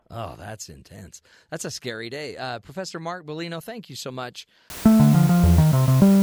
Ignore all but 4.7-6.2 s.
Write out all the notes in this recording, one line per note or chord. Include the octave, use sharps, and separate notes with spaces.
A3
D3
F3
F3
E2
D#3
C3
C3
G3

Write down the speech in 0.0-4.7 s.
Oh, that's intense. That's a scary day. Uh, Professor Mark Bolino, thank you so much